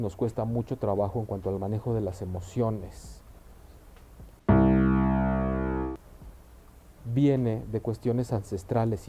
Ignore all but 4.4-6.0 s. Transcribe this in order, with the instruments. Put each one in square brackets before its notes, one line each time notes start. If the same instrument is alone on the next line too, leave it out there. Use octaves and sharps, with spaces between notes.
[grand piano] C2